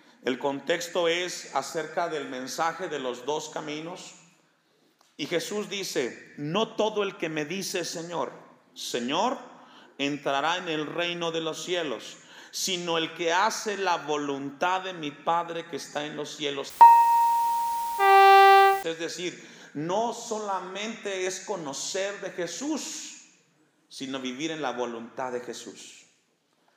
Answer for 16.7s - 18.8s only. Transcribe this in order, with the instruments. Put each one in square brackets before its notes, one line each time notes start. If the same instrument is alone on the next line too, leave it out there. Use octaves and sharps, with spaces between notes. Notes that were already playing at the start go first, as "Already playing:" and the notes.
[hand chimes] A#5
[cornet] G4